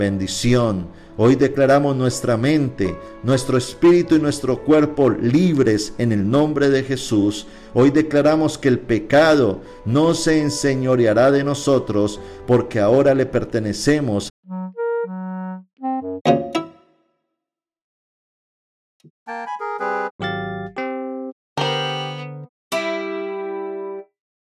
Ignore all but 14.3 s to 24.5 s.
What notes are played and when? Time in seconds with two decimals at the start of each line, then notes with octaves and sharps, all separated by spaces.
14.46 F#3
14.76 A#4
15.06 F#3
15.81 C4
16.02 F#2
16.26 D2 A#2 C#3
16.55 E4 E5
19.28 A#3 G5 A5
19.47 G#5 B5
19.60 G#4 A#4
19.79 G3 C4 G#4 B4
20.20 G#1 F#3 G4 F5 A6
20.76 C4 G4
21.57 D3 B3 G4 A#4 C5
22.72 G3 E4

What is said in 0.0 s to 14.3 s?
bendición. Hoy declaramos nuestra mente, nuestro espíritu y nuestro cuerpo libres en el nombre de Jesús. Hoy declaramos que el pecado no se enseñoreará de nosotros porque ahora le pertenecemos